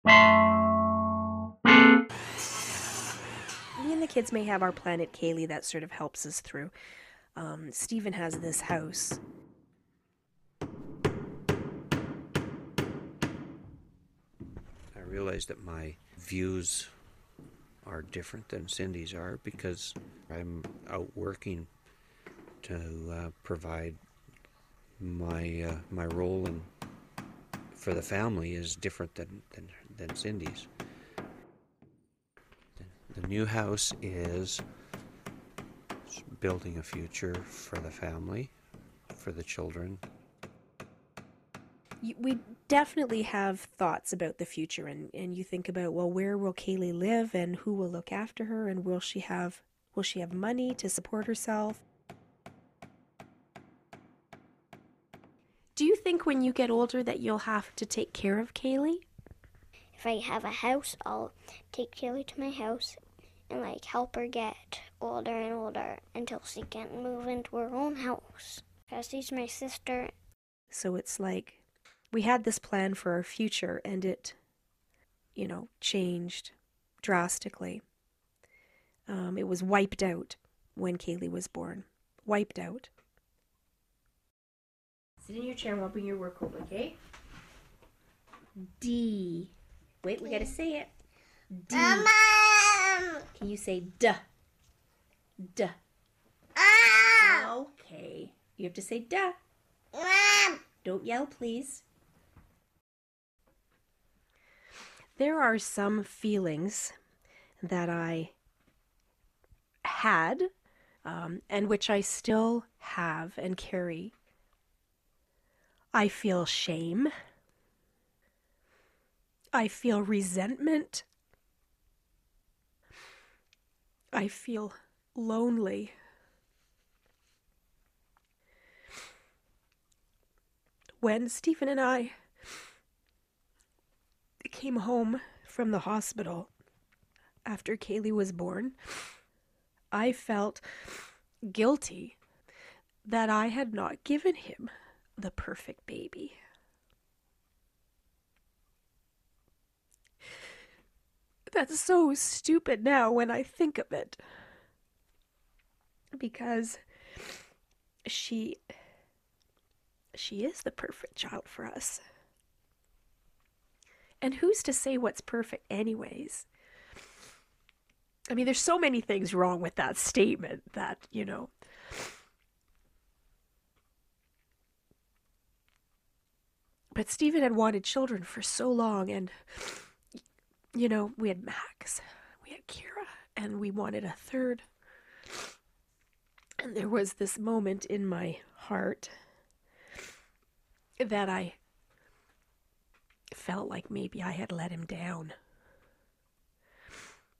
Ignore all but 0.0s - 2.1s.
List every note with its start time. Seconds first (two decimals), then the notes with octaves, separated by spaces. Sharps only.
0.05 F#2 A3 E5 A5 C6
1.65 A#3 C4 G#4 A4 B4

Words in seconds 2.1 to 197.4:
Me and the kids may have our planet Kaleigh that sort of helps us through. Um, Stephen has this house. Realize that my views are different than Cindy's are because I'm out working to uh, provide my uh, my role in for the family is different than than, than Cindy's. The, the new house is building a future for the family, for the children. We definitely have thoughts about the future, and, and you think about well, where will Kaleigh live, and who will look after her, and will she have will she have money to support herself? Do you think when you get older that you'll have to take care of Kaleigh? If I have a house, I'll take Kaleigh to my house and like help her get older and older until she can move into her own house. Cause she's my sister. So it's like we had this plan for our future and it, you know, changed drastically. Um, it was wiped out when Kaleigh was born. Wiped out. Sit in your chair and I'll your work over, okay? D. Wait, we gotta say it. D. Can you say duh? Duh. Okay. You have to say duh. Don't yell, please. There are some feelings that I had um, and which I still have and carry. I feel shame. I feel resentment. I feel lonely. When Stephen and I came home from the hospital after Kaleigh was born, I felt guilty that I had not given him the perfect baby. That's so stupid now when I think of it. Because she she is the perfect child for us. And who's to say what's perfect anyways? I mean, there's so many things wrong with that statement that, you know, but Stephen had wanted children for so long, and, you know, we had Max, we had Kira, and we wanted a third. And there was this moment in my heart that I felt like maybe I had let him down.